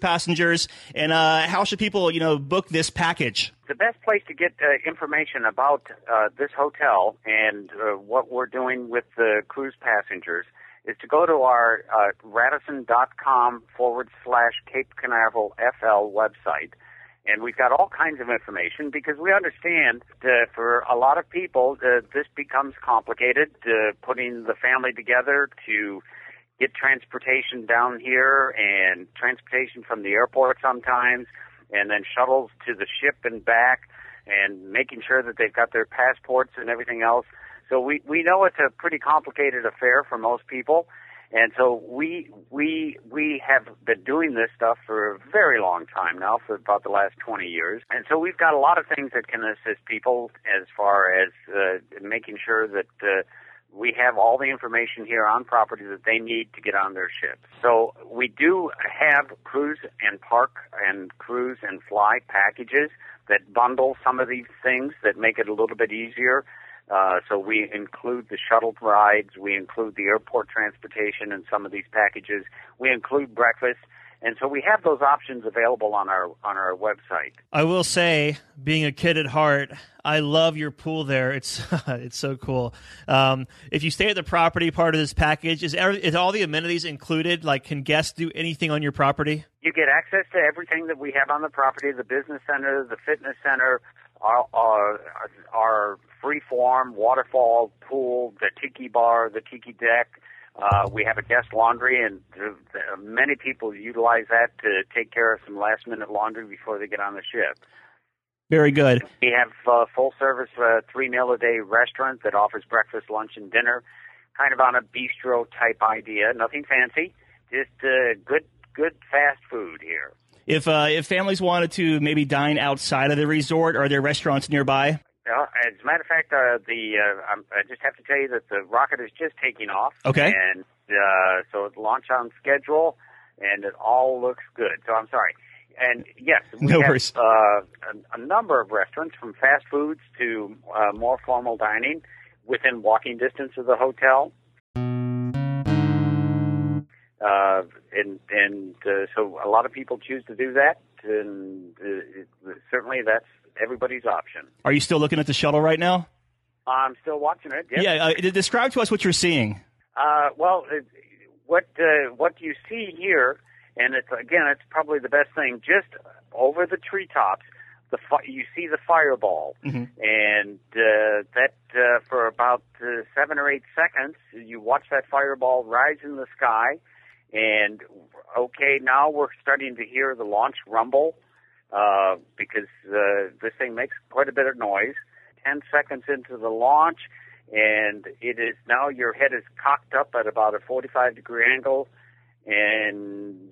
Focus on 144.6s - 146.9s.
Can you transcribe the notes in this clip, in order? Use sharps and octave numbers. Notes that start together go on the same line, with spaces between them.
B2
C#3
G#2 D3 D#4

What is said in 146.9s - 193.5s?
Uh, and and uh, so a lot of people choose to do that, and uh, certainly that's everybody's option. Are you still looking at the shuttle right now? I'm still watching it. Yes. Yeah, uh, describe to us what you're seeing. Uh, well, it, what uh, what you see here, and it's again, it's probably the best thing. Just over the treetops, the fi- you see the fireball, and uh, that uh, for about uh, seven or eight seconds, you watch that fireball rise in the sky, and okay, now we're starting to hear the launch rumble uh, because uh, this thing makes quite a bit of noise. Ten seconds into the launch, and it is now your head is cocked up at about a 45 degree angle, and